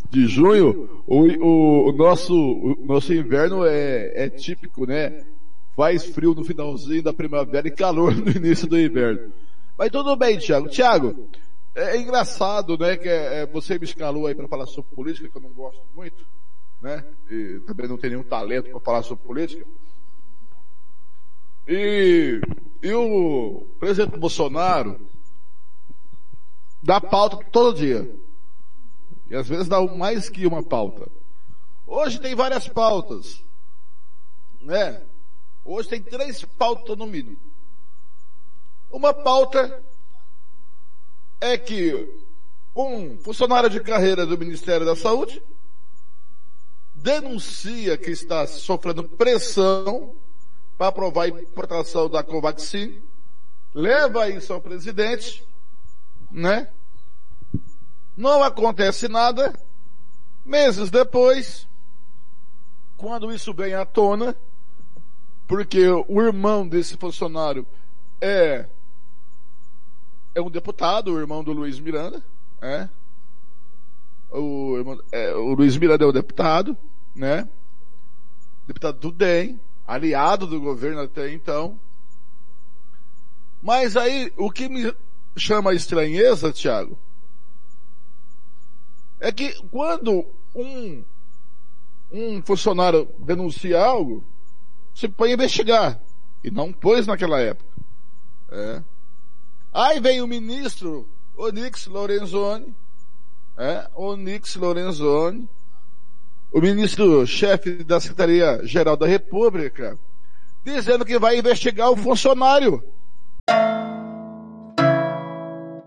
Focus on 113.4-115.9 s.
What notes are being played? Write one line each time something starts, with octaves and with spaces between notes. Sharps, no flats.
E2 A3 D#5 F5
C#3 E3 E4